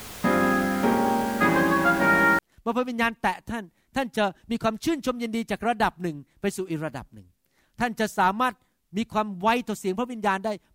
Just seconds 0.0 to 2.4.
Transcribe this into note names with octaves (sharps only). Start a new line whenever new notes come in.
G2 G3 C4 F4 G#4
A#2 G#3 C#4 G4 A#4
F2 E3 G3 C#4 G#4
C5
C#5
F5
G#2 E3 G3 C#4 A#4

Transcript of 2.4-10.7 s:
เมื่อพระวิญญาณแตะท่านท่านจะมีความชื่นชมยินดีจากระดับหนึ่งไปสู่อีกระดับหนึ่งท่านจะสามารถมีความไวต่อเสียงพระวิญญาณได้